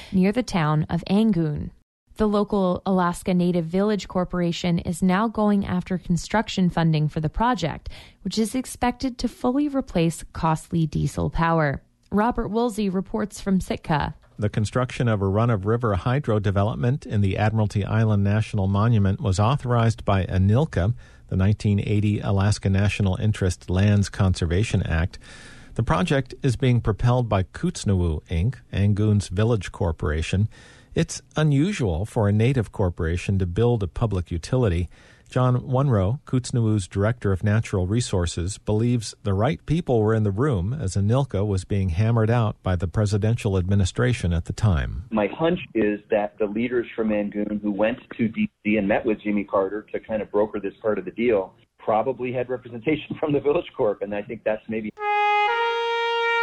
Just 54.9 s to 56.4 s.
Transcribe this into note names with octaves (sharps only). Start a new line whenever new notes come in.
G#4
A#4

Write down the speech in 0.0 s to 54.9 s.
near the town of Angoon. The local Alaska Native Village Corporation is now going after construction funding for the project, which is expected to fully replace costly diesel power. Robert Woolsey reports from Sitka. The construction of a run of river hydro development in the Admiralty Island National Monument was authorized by ANILCA, the 1980 Alaska National Interest Lands Conservation Act. The project is being propelled by Kootznoowoo Inc., Angoon's Village Corporation. It's unusual for a native corporation to build a public utility. John Wunrow, Kootznoowoo's director of natural resources, believes the right people were in the room as ANILCA was being hammered out by the presidential administration at the time. My hunch is that the leaders from Angoon who went to D.C. and met with Jimmy Carter to kind of broker this part of the deal probably had representation from the Village Corp, and I think that's maybe